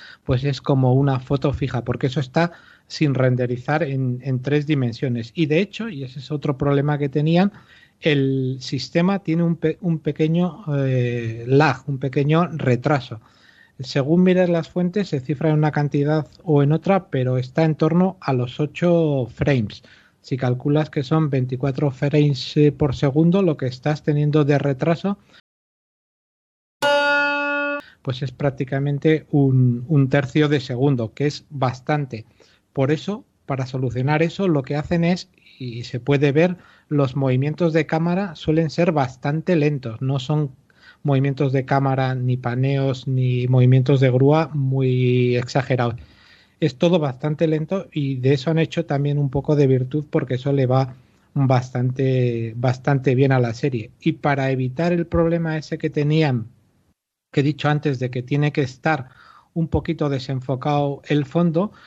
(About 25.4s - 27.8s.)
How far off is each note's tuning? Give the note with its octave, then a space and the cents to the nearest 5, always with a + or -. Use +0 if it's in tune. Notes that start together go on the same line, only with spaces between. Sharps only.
D4 -35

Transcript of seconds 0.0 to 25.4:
pues es como una foto fija, porque eso está sin renderizar en, tres dimensiones. Y de hecho, y ese es otro problema que tenían, el sistema tiene un, pequeño eh, lag, un pequeño retraso. Según miras las fuentes, se cifra en una cantidad o en otra, pero está en torno a los 8 frames si calculas que son 24 frames eh, por segundo, lo que estás teniendo de retraso,